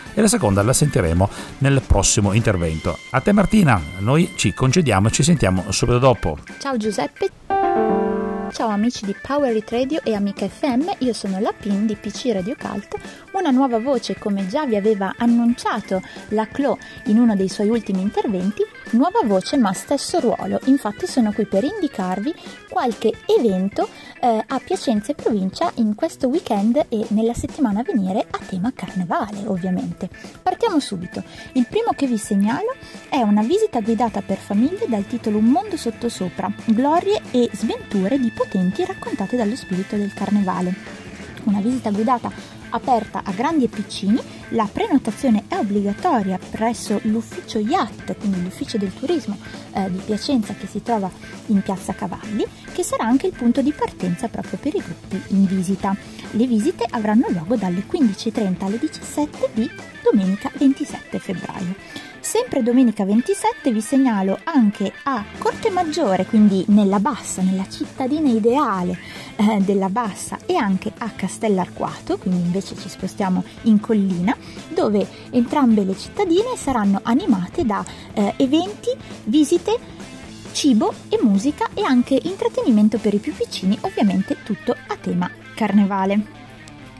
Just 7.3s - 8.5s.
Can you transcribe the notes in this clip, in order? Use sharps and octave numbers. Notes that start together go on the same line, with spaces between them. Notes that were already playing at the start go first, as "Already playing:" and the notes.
G4
F4
A3
G3